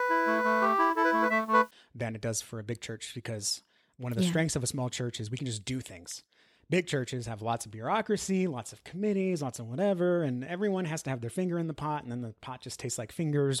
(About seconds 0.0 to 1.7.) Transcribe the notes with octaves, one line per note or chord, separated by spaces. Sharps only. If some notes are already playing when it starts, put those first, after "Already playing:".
Already playing: B4
E4
A3
A3
G4
E4
E4 A4
B4
A3
B4
A3 E5
A3
B4